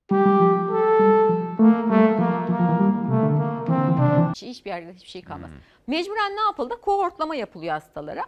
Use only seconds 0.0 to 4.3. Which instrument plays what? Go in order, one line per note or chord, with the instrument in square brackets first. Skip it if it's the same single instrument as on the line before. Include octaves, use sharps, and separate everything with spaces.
[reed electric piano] G3 [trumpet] G4
[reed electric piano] G3
F3
[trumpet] A4
[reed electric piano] G3
F3
[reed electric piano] A3 [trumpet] A#3
[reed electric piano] G3 [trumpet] A3
[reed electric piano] F3 [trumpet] A#3
[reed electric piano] F3 [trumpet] A#3
[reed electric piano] F3
E3
G3
[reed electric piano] C3 [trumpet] A3
[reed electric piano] D3
[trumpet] A#3
[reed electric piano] E3 [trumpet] C4
[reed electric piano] D3
E3
[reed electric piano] C3 [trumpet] D4
[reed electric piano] D3
E3